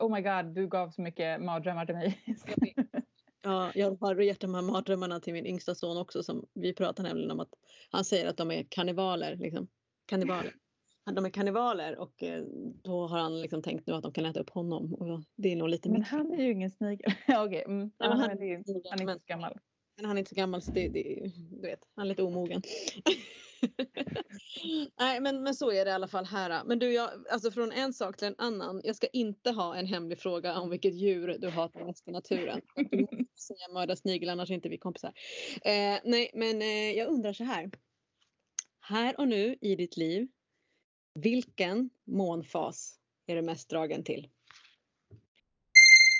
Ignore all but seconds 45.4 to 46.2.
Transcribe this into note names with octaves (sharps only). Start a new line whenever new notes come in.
C7